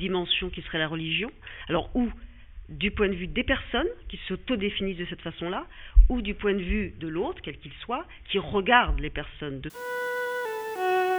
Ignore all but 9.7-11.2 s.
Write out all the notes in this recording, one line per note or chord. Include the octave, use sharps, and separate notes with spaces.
B4
A4
F#4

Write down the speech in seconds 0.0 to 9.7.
dimension qui serait la religion, alors où du point de vue des personnes qui s'autodéfinissent de cette façon-là, ou du point de vue de l'autre, quel qu'il soit, qui regarde les personnes de